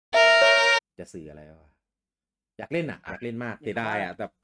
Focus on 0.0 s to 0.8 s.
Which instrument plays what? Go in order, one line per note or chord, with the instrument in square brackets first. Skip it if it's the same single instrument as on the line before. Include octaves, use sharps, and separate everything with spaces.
[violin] A#4 [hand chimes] E5
[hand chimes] C#5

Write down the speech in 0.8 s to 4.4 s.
จะสื่ออะไรวะอยากเล่นอะอยากเล่นมากเสียดายอะแต่